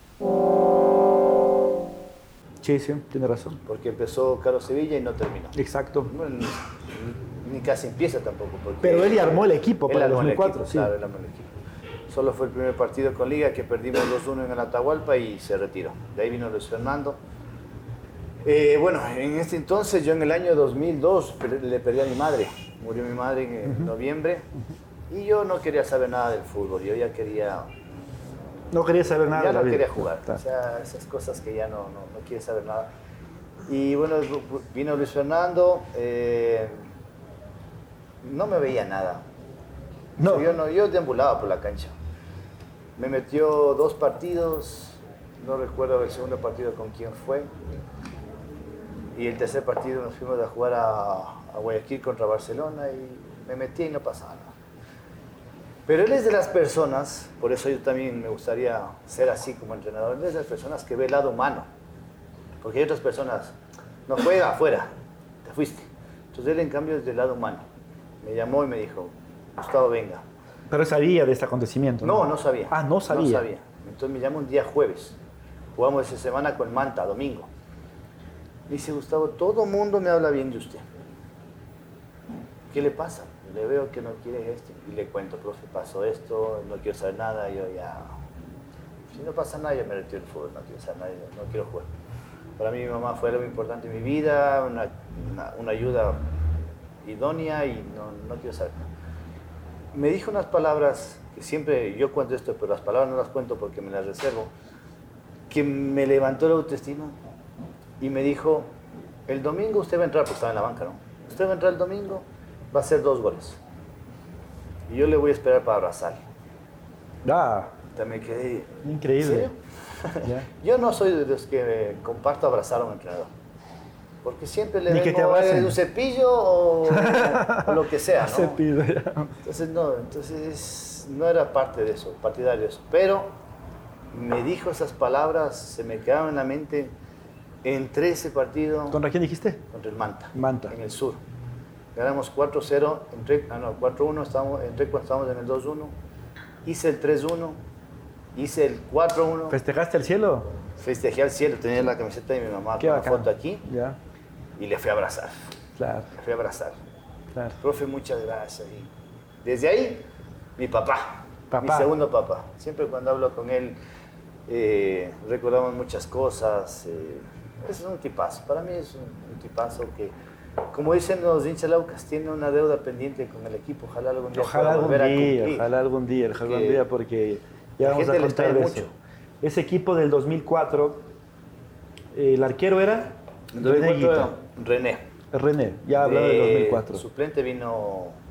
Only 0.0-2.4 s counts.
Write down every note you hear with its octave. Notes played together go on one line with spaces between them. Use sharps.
D3 F3 G3 B3 C5 C#5